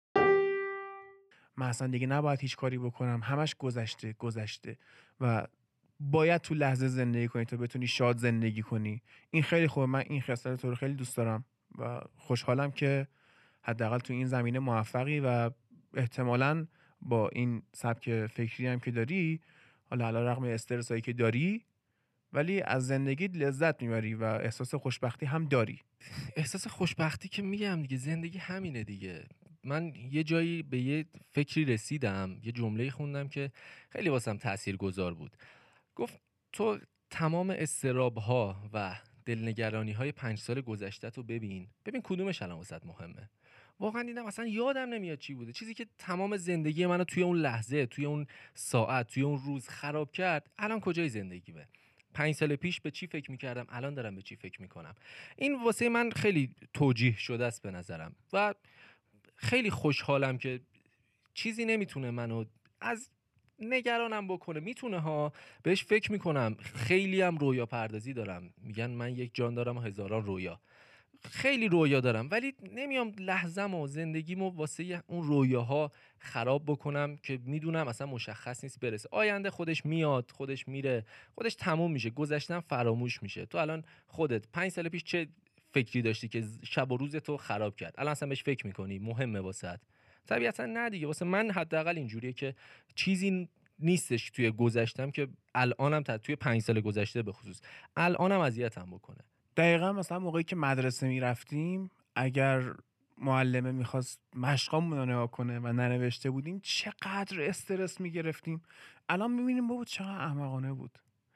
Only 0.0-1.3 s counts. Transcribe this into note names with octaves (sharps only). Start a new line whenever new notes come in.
G4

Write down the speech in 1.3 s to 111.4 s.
من اصلا دیگه نباید هیچ کاری بکنم. همش گذشته گذشته. و باید تو لحظه زندگی کنی تا بتونی شاد زندگی کنی. این خیلی خوبه. من این خصلت تو رو خیلی دوست دارم. و خوشحالم که حداقل تو این زمینه موفقی و احتمالا با این سبک فکری هم که داری حالا علا رقم استرس که داری ولی از زندگی لذت می‌بری و احساس خوشبختی هم داری. احساس خوشبختی که میگم دیگه زندگی همینه دیگه. من یه جایی به یه فکری رسیدم یه جمله خوندم که خیلی واسم تأثیر گذار بود. گفت تو تمام استراب ها و دلنگرانی های پنج سال گذشته تو ببین. ببین کدومش الان واسط مهمه. واقعا دیدم اصلا یادم نمیاد چی بوده. چیزی که تمام زندگی منو توی اون لحظه توی اون ساعت توی اون روز خراب کرد الان کجای زندگی به پنج سال پیش به چی فکر می‌کردم؟ الان دارم به چی فکر می‌کنم. این واسه من خیلی توجیه شده است به نظرم و خیلی خوشحالم که چیزی نمی‌تونه منو از نگرانم بکنه. می‌تونه ها بهش فکر می‌کنم. خیلی هم رویا پردازی دارم. میگن من یک جان دارم و هزاران رویا. خیلی رویا دارم ولی نمیام لحظم و زندگیمو واسه اون رویاها خراب بکنم که می‌دونم اصلا مشخص نیست برسه. آینده خودش میاد خودش میره خودش تموم میشه گذشتن فراموش میشه. تو الان خودت پنج سال پیش چه فکری داشتی که شب و روز تو خراب کرد؟ الان اصلا بهش فکر می‌کنی؟ مهمه واسه طبیعتا نه دیگه. واسه من حداقل اینجوریه که چیزی نیستش توی گذشتم که الانم توی پنج سال گذشته به خصوص. الانم اذیتم بکنه. دقیقا مثلا موقعی که مدرسه می‌رفتیم اگر معلمه می‌خواست مشقامون رو نگاه کنه و ننوشته بودیم چقدر استرس می‌گرفتیم. الان می‌بینیم بابا چقدر احمقانه بود.